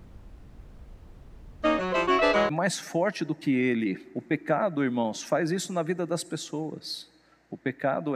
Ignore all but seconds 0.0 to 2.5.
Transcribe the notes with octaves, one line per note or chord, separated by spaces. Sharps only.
A#3 C#4 D#4
F#3
F3 G3 E4 C5
C#4 E4 F#4
D4 G#4 B4 C5 E5
E3 F#3 G#3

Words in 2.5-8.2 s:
mais forte do que ele. O pecado, irmãos, faz isso na vida das pessoas. O pecado